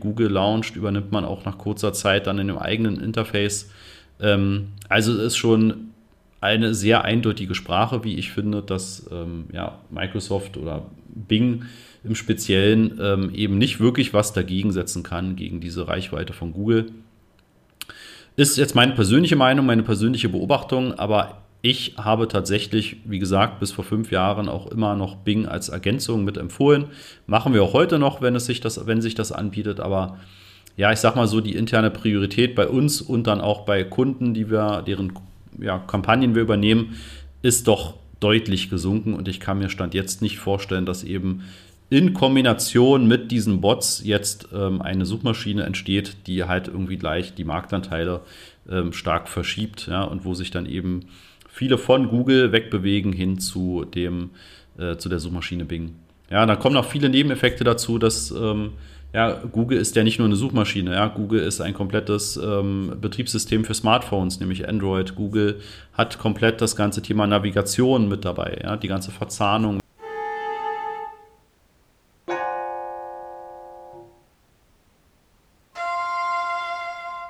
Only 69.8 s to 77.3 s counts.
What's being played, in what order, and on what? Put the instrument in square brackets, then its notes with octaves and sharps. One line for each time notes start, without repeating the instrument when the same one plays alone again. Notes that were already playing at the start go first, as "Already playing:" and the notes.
[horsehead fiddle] G#4 A4
[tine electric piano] F4 C5 D5 F#5 G#5 A#5
[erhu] F5 [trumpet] C6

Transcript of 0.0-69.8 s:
Google launcht, übernimmt man auch nach kurzer Zeit dann in dem eigenen Interface. Ähm, also es ist schon eine sehr eindeutige Sprache, wie ich finde, dass ähm, ja, Microsoft oder Bing im Speziellen ähm, eben nicht wirklich was dagegen setzen kann, gegen diese Reichweite von Google. Ist jetzt meine persönliche Meinung, meine persönliche Beobachtung, aber ich habe tatsächlich, wie gesagt, bis vor fünf Jahren auch immer noch Bing als Ergänzung mit empfohlen. Machen wir auch heute noch, wenn es sich das, wenn sich das anbietet, aber ja, ich sag mal so, die interne Priorität bei uns und dann auch bei Kunden, die wir, deren ja, Kampagnen wir übernehmen, ist doch deutlich gesunken und ich kann mir Stand jetzt nicht vorstellen, dass eben in Kombination mit diesen Bots jetzt ähm, eine Suchmaschine entsteht, die halt irgendwie gleich die Marktanteile ähm, stark verschiebt ja, und wo sich dann eben viele von Google wegbewegen hin zu dem äh, zu der Suchmaschine Bing. Ja, da kommen noch viele Nebeneffekte dazu, dass ähm, ja, Google ist ja nicht nur eine Suchmaschine. Ja, Google ist ein komplettes ähm, Betriebssystem für Smartphones, nämlich Android. Google hat komplett das ganze Thema Navigation mit dabei. Ja, die ganze Verzahnung,